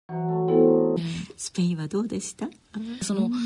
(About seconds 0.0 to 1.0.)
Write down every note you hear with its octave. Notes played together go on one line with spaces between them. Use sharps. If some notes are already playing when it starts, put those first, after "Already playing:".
E3 F#3
A3
B3 C4 E4 A4
D#4